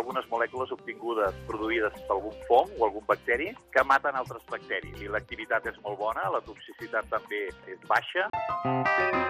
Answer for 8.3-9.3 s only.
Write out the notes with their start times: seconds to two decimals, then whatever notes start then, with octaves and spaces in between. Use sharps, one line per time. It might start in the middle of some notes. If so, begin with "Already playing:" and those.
8.33 E5 F5 A5
8.49 C6 D#6
8.65 C3 F5 F#5 A5
8.86 G4 D#5 B5 D#6
8.98 F#4 C#5 A6 D7 D#7
9.13 F2 C4 D#6 G6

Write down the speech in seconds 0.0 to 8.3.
algunes molècules obtingudes, produïdes per algun fong o algun bacteri, que maten altres bacteris. I l'activitat és molt bona, la toxicitat també és baixa.